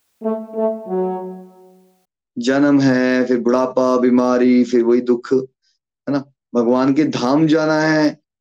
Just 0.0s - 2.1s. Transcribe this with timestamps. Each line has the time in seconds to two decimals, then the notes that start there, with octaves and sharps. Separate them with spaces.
0.23 A3
0.55 A3
0.87 F#3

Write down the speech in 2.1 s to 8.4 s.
जन्म है, फिर बुढ़ापा, बीमारी, फिर वही दुख, है ना? भगवान के धाम जाना है,